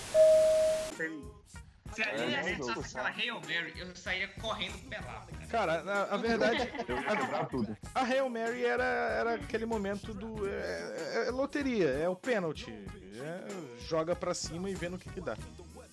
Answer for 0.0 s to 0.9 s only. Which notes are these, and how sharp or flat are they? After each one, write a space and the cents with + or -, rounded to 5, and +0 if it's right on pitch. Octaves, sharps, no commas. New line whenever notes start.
D#5 +20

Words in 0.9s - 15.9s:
Se ele É, acertasse aquela Hail Mary, eu sairia correndo pelado. cara. Cara, a, a verdade. Eu ia quebrar tudo. A Hail Mary era, era aquele momento do. É, é- é loteria, é o pênalti. É, joga pra cima e vê no que, que dá.